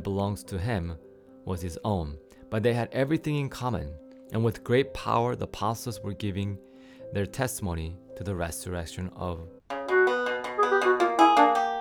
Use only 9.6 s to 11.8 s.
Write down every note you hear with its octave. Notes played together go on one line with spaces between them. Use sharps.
C#3
B2 F#4
B3
B2
B2
G#4
B3
G4
B2 F#4
A#3 F4
E4 G#4
A#3 D4
G4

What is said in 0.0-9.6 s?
belongs to him was his own, but they had everything in common. And with great power the apostles were giving their testimony to the resurrection of